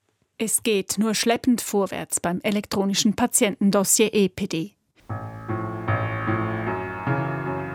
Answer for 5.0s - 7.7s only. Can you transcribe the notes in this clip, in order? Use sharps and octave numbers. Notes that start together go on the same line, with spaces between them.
A1
A2 F3
A1
A2 F3
F#2
C#3 E3
F#2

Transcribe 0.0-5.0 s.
Es geht nur schleppend vorwärts beim elektronischen Patientendossier EPD.